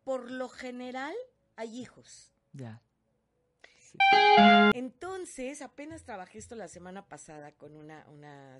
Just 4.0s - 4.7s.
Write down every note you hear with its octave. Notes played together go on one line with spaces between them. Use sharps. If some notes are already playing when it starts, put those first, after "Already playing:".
Already playing: G5
G#4
G#3 F5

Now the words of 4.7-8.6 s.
Entonces, apenas trabajé esto la semana pasada con una, una